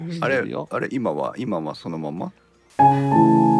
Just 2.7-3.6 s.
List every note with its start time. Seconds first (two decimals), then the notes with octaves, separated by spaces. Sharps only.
2.79 C#3 G#5
3.11 E3 A3 A5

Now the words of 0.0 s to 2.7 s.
うんあれあれ今は今はそのまま、